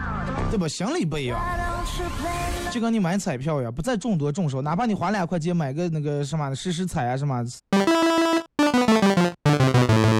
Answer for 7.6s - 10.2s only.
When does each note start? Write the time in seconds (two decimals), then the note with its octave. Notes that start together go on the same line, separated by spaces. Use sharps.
7.73 G3
7.87 E4
8.59 D4
8.74 B3
8.88 A3
9.02 G3
9.17 F3
9.46 D3
9.60 C3
9.74 B2
9.89 A2